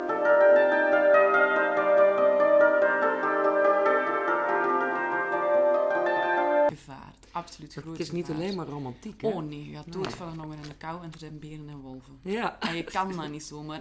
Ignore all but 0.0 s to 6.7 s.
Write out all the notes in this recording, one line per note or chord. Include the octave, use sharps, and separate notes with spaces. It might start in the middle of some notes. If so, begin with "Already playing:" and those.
Already playing: C4 D#4 F4 G4
G3 A4
G3 A#4
G5
C4
A5
D#4 G5
G3 F5
G3 D#5
C4 F5
D#4 C5
G3 D5
G3 D5
C4 D#5
D#4 D5
G3 A#4
G3 C5
C4 A4
D#4 G4
G3 G4
G3 G4
C4 A4
F4 A4
F3 A#4
F3 G4
G4
C4
A#4
F4 C5
F3 C5
F3 D5
C4
F4 D#5
F3 G5
A5
F3
G5
D4 F5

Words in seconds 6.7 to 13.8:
gevaar. Het absoluut Het grote is niet gevaar. alleen maar romantiek, hè? Oh nee, je gaat dood van een honger en de kou en er zijn beren en wolven. Ja. En je kan dat niet zomaar.